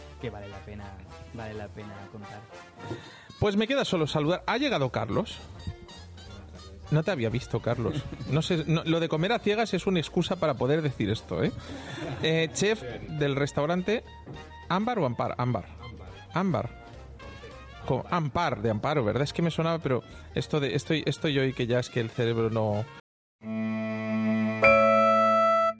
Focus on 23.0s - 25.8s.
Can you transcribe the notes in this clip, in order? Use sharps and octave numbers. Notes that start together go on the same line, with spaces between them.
A2 A3
C#5 E5 D7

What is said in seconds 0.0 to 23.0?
que vale la pena vale la pena contar. Pues me queda solo saludar. ¿Ha llegado Carlos? No te había visto, Carlos. No sé, lo de comer a ciegas es una excusa para poder decir esto, ¿eh? eh chef del restaurante Ámbar o Ampar? Ámbar. Ámbar. Ampar, de Amparo, ¿verdad? Es que me sonaba, pero esto de estoy, estoy hoy que ya es que el cerebro no,